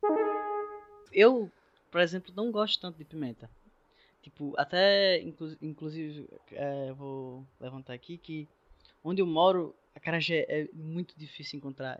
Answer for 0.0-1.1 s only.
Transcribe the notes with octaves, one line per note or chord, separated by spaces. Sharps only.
G#4
D#4
A4
G#4